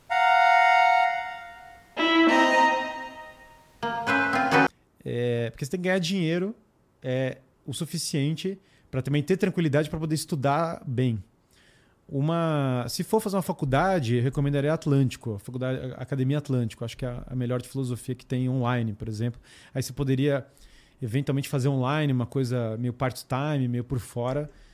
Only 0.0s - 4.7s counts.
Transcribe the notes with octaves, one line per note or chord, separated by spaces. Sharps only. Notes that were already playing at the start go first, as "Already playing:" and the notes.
F5 F#5 A#5
E4
C4 D#5 A#5
A#3
C#4 B4 C5 E5
C4 F4
C#4 D#4 F#4 A4 B4 C5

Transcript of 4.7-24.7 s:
é, porque você tem que ganhar dinheiro é, o suficiente para também ter tranquilidade para poder estudar bem uma. Se for fazer uma faculdade, eu recomendaria Atlântico, a faculdade, a Academia Atlântico. Acho que é a melhor de filosofia que tem online, por exemplo. Aí você poderia eventualmente fazer online, uma coisa meio part-time, meio por fora,